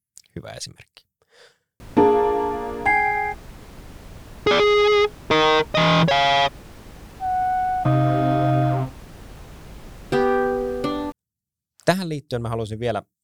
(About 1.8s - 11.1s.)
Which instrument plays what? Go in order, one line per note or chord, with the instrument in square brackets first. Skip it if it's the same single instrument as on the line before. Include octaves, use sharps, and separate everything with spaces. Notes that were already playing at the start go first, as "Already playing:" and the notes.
[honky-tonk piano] A#3 D4 F4 [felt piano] G#4 [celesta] A5
[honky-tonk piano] G5 [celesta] G#5 G#6 C7
[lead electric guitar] G#4 D5
G#4
A#4 D#5
E3 D#5
C#5 F5
[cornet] F#5
[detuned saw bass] C3 [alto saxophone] D#4 [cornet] F5
[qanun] B3 G4
D4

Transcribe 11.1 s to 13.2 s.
Tähän liittyen mä haluaisin vielä,